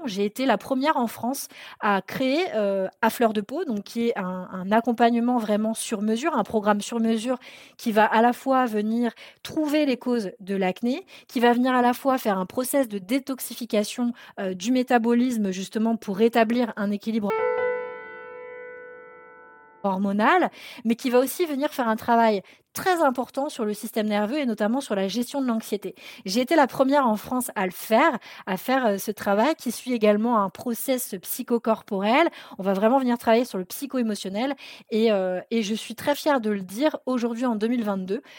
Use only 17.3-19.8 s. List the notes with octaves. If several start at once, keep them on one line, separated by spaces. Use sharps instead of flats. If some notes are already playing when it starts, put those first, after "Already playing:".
Already playing: A4
B4
B4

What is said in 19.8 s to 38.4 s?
hormonal, mais qui va aussi venir faire un travail très important sur le système nerveux et notamment sur la gestion de l'anxiété. J'ai été la première en France à le faire, à faire euh, ce travail qui suit également un process psychocorporel. On va vraiment venir travailler sur le psycho-émotionnel et, euh, je suis très fière de le dire aujourd'hui en 2022.